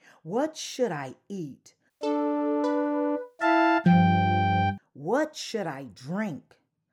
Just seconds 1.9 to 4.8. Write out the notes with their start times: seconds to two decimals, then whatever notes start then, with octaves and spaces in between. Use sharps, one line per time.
2.03 D4 A4
2.64 B4
3.41 E4 E5 F5 A5
3.86 G2 F3 G5